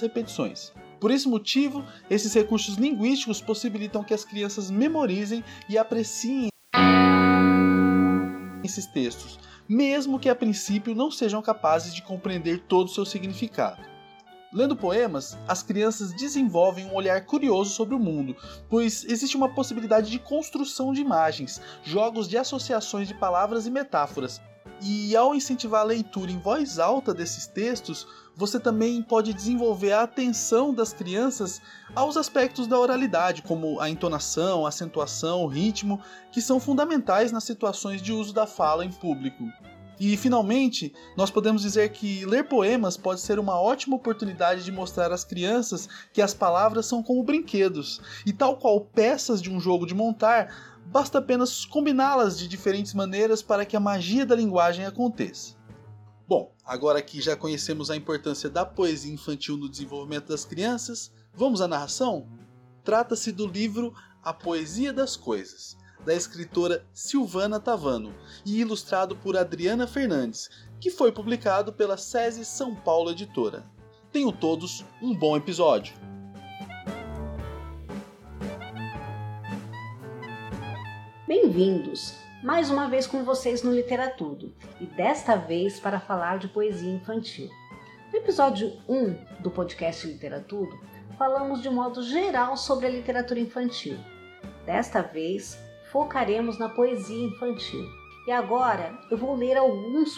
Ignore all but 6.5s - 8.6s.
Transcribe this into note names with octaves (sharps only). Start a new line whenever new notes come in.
F#2 B3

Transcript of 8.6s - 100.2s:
esses textos, mesmo que a princípio não sejam capazes de compreender todo o seu significado. Lendo poemas, as crianças desenvolvem um olhar curioso sobre o mundo, pois existe uma possibilidade de construção de imagens, jogos de associações de palavras e metáforas, e ao incentivar a leitura em voz alta desses textos, você também pode desenvolver a atenção das crianças aos aspectos da oralidade, como a entonação, a acentuação, o ritmo, que são fundamentais nas situações de uso da fala em público. E finalmente, nós podemos dizer que ler poemas pode ser uma ótima oportunidade de mostrar às crianças que as palavras são como brinquedos, e tal qual peças de um jogo de montar, basta apenas combiná-las de diferentes maneiras para que a magia da linguagem aconteça. Bom, agora que já conhecemos a importância da poesia infantil no desenvolvimento das crianças, vamos à narração? Trata-se do livro A Poesia das Coisas, da escritora Silvana Tavano e ilustrado por Adriana Fernandes, que foi publicado pela SESI São Paulo Editora. Tenham todos um bom episódio! Bem-vindos! Mais uma vez com vocês no Literatudo e desta vez para falar de poesia infantil. No episódio 1 do podcast Literatudo, falamos de modo geral sobre a literatura infantil. Desta vez, focaremos na poesia infantil. E agora eu vou ler alguns